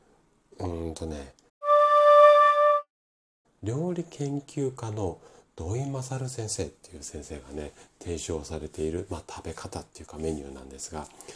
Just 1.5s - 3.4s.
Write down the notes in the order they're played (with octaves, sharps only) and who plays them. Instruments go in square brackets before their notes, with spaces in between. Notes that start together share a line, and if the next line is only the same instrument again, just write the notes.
[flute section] D5 D6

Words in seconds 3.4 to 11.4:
料理研究家の土井勝先生っていう先生がね、提唱されている、まあ、食べ方っていうかメニューなんですが、